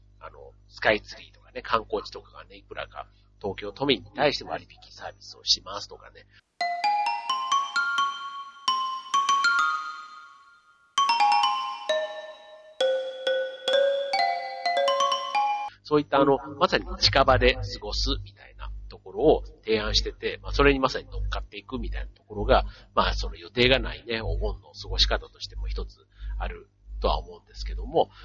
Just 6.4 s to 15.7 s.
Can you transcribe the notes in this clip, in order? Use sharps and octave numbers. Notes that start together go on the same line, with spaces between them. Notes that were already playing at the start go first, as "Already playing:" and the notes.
F5
G#5
A#5
C6
C#6
F6
C#6
C6
C#6
C#6
F6
D#6
C#6
A#5
G#5
A#5
C6
D#5
C5
C5
C5
C#5
G5
F5
F5
C#5
C6
C#6
C6
G#5